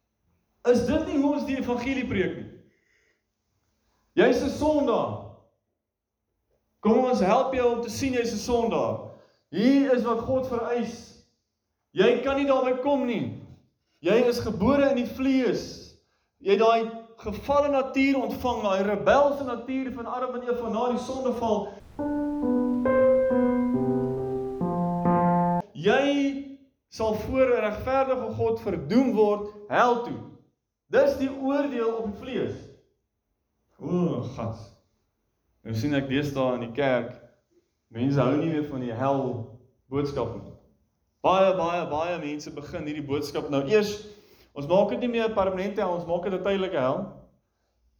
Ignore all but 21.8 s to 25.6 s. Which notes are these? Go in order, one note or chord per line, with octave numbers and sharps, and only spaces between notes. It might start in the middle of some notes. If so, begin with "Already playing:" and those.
D4
B3
C5
B3
C3
G4
F3
F3